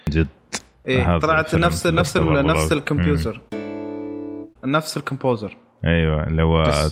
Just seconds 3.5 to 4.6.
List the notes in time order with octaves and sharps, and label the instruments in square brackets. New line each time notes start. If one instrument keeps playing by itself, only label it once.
[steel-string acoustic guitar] G#2 D4 E4 A4 C#5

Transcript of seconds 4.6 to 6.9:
نفس ال composer. أيوه اللي هو.